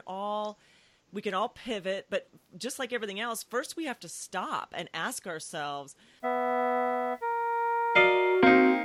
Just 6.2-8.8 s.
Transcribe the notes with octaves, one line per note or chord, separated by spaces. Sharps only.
B3 E5
A#4
F#4 D5 D#5 F5
A#3 C4 D#4